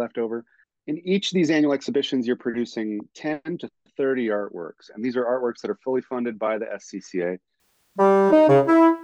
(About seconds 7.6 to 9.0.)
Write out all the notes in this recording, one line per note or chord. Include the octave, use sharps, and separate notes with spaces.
G3
D#4
C#3
E4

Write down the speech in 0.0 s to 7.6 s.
left over. In each of these annual exhibitions, you're producing 10 to 30 artworks, and these are artworks that are fully funded by the SCCA,